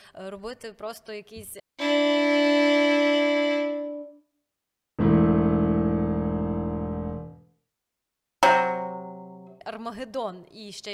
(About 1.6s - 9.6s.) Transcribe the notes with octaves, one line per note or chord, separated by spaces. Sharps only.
D4 E4
E1 G#2 A3 E4
C3 F#3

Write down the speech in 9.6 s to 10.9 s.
армагеддон і ще